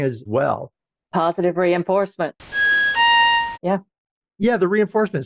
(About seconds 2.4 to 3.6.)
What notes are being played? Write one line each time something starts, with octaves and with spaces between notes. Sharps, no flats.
G#6
A#5